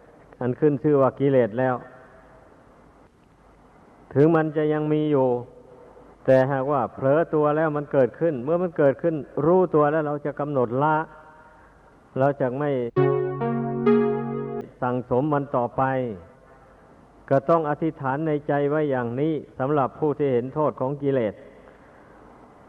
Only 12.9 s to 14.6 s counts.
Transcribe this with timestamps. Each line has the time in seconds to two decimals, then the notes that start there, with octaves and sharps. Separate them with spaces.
12.96 C#3 F#4
13.41 A#3
13.86 A#3 G#4